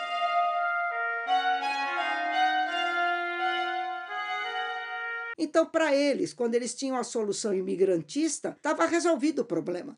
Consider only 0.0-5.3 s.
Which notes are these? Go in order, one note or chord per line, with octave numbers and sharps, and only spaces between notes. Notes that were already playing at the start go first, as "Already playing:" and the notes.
Already playing: D#5 F5
F5
A#4
C#4 F#5
G#5
F4
D#4 F5
F#5
F4 F5
F#5
G#4 F#5
A#4